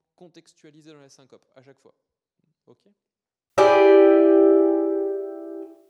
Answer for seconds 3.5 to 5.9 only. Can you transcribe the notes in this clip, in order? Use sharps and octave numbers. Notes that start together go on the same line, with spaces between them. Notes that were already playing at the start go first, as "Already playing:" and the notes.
E4 G4 G#4 D5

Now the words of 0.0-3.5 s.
contextualisé dans la syncope à chaque fois. Ok?